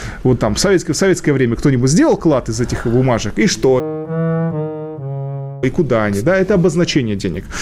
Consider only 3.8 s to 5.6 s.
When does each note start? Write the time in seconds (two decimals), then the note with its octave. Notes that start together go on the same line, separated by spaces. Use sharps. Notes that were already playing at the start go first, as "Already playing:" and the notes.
Already playing: D#3
4.09 E3
4.54 D#3
5.01 C#3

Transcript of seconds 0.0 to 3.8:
Вот там в советское, в советское время кто-нибудь сделал клад из этих бумажек, и что,